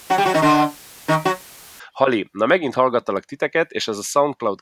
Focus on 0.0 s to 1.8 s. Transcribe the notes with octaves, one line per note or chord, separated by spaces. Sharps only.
F#3 F#4
G3 G4
F#3 F#4
D#3 D#4
D3 D4
D#3 D#4
F#3 F#4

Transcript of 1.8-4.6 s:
Hali, na megint hallgattalak titeket, és ez a SoundCloud